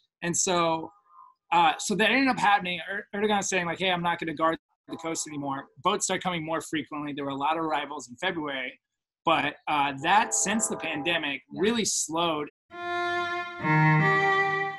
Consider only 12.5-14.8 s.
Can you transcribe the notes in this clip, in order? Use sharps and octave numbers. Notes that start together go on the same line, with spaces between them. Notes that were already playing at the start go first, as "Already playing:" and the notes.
F4
D#3
G4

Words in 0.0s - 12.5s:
And so, uh, so that ended up happening. Er- Erdogan saying like, hey, I'm not going to guard the coast anymore. Boats start coming more frequently. There were a lot of arrivals in February, but uh, that since the pandemic really slowed.